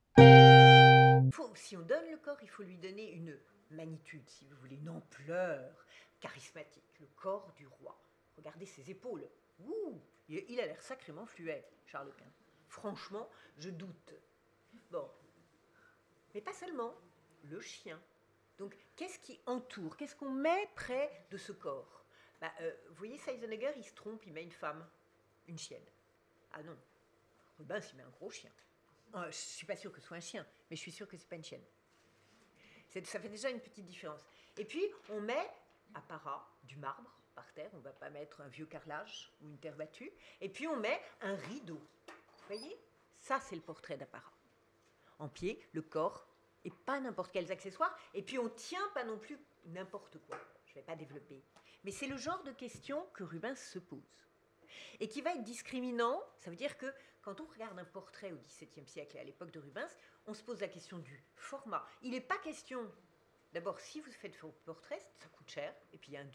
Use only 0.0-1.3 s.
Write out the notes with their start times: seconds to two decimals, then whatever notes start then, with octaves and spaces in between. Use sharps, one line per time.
0.18 C3 A#4 F5 G5